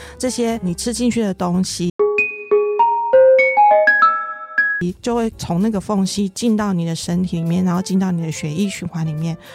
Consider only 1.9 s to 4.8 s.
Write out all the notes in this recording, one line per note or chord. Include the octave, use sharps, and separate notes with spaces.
G#4
D#7
G#4
A#5
C5
C#7
G#5
D#5
G#6
E6
G#6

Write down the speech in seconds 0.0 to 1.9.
这些你吃进去的东西